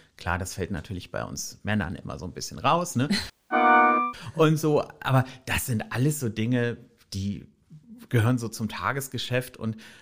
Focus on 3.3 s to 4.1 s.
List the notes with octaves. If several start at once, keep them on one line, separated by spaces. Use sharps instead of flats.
A#3 B3 D#4 F4 F#5 D6